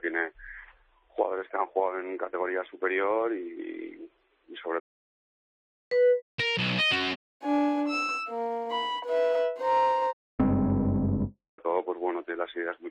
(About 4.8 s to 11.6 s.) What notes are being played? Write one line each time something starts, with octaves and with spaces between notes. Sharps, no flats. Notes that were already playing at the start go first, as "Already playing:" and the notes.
B4
A#4
B1
D#5
C#4 F#4
D4 G#5
E6
A#3
B5
B4 E5
C5 A#5
F#1 G2 G#3 C4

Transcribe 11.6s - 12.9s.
todo, pues bueno, tiene las ideas muy